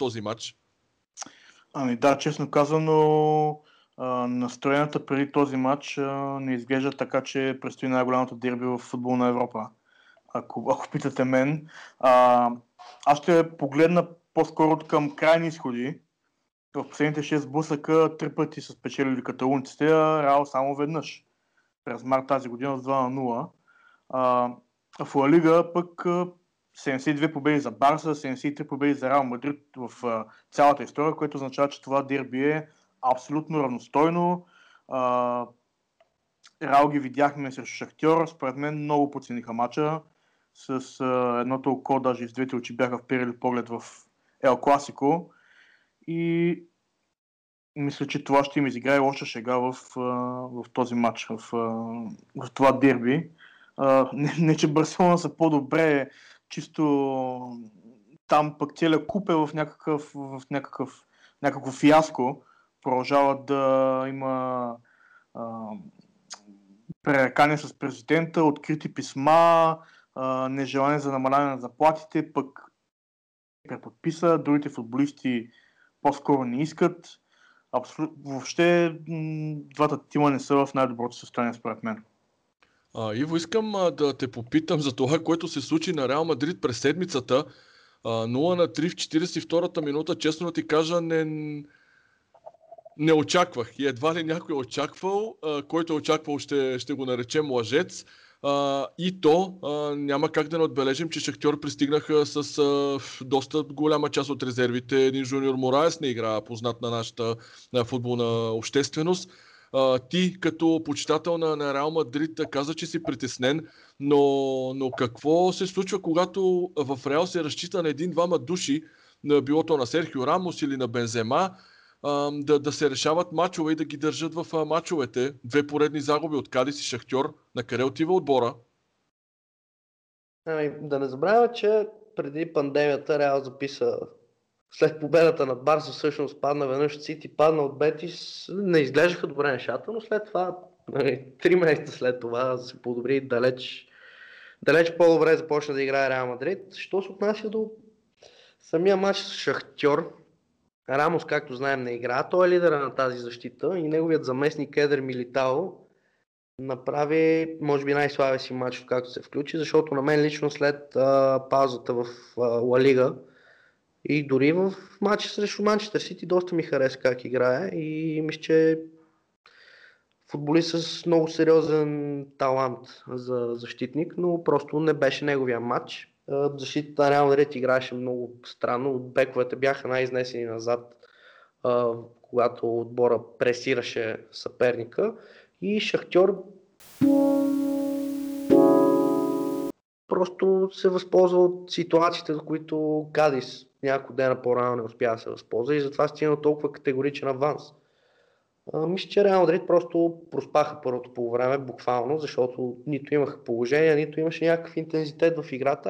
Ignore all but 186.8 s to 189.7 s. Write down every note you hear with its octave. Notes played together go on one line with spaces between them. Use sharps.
C#4 D#4
C#4 D4 E4 F#4 G#4 C#5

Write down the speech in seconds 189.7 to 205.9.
просто се възползва от ситуациите, в които Кадис няколко дена по-рано не успя да се възползва и затова стигна толкова категоричен аванс. мисля, че Реал Мадрид просто проспаха първото по време, буквално, защото нито имаха положение, нито имаше някакъв интензитет в играта.